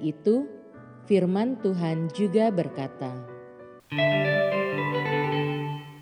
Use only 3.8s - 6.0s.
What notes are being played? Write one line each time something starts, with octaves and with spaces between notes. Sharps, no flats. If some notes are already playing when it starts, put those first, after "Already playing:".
D3
E5
G3
D5
G3
G3 C5
D3
B4
B3 B4
A4
D3
G4
D3 A4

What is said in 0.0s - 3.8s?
itu, firman Tuhan juga berkata,